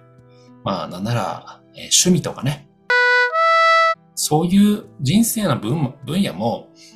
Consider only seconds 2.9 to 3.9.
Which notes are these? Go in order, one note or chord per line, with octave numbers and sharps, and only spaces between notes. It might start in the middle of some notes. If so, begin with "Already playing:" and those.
Already playing: B4
E5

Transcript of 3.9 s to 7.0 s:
そういう人生の分分野も、